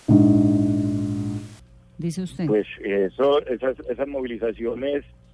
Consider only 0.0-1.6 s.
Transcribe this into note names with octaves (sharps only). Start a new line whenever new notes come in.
A#1 G#2